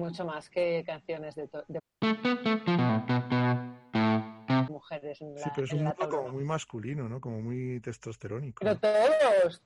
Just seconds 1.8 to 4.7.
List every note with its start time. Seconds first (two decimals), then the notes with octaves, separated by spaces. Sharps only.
2.03 A3
2.25 B3
2.46 A3
2.67 F3
2.79 B2
2.89 A2
3.09 B2
3.32 B2
3.95 A2
4.50 C3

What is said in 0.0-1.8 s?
mucho más que canciones de, de